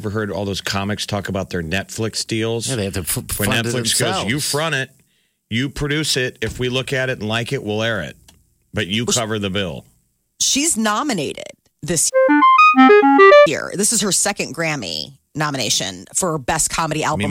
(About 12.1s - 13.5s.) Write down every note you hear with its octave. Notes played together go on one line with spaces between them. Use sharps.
C5
D4
C6
D#6
C4
G#4
C#4
G4
D5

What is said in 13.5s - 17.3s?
year. This is her second Grammy nomination for Best Comedy I Album